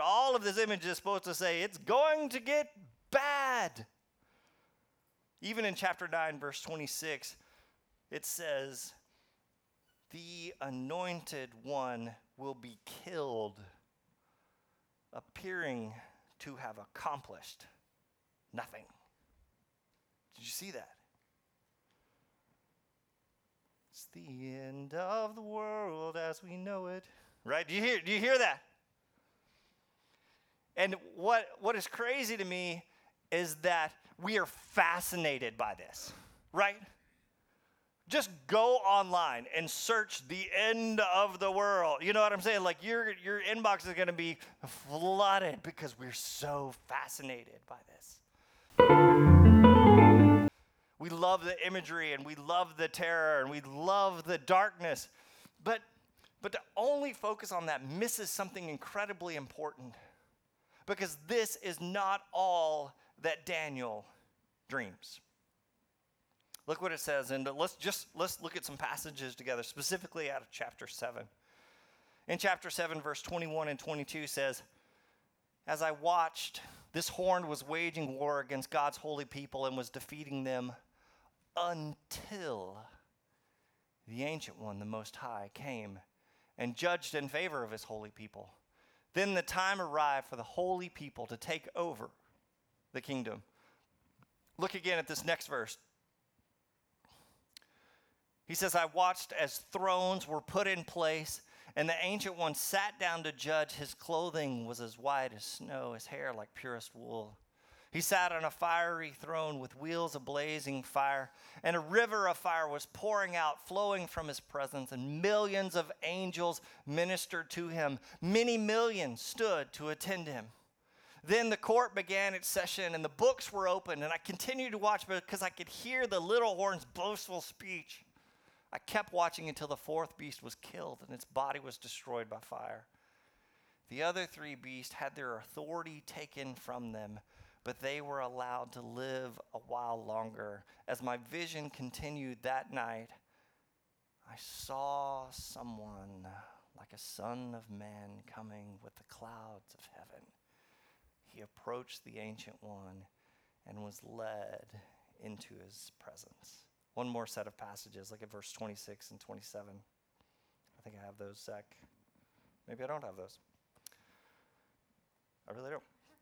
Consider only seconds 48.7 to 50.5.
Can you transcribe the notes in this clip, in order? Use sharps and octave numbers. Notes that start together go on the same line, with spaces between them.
B4
D3 F4 A4
D3
F2
A3
B3 B4
A4
G#2 G#4
D4 F4 A4
D4